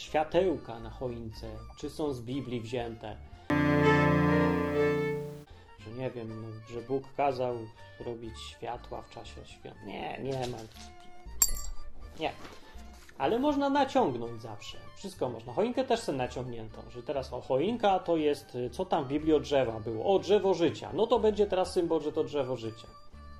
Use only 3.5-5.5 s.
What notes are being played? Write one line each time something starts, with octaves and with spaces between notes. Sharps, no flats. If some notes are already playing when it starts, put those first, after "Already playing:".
Already playing: F2 D3
A4
A#4
A4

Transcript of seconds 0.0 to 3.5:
Światełka na choince, czy są z Biblii wzięte,